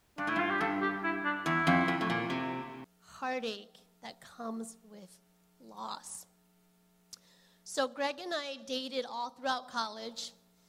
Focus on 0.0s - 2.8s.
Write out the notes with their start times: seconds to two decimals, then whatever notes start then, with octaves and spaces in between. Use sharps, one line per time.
0.18 G2 D4
0.27 A2 E4
0.36 G2 F4
0.50 G4
0.60 G2 A4
0.82 G4
1.04 E4
1.25 D4
1.45 E2 E4
1.67 F2
1.88 F2
2.01 A2
2.10 A#2
2.30 C3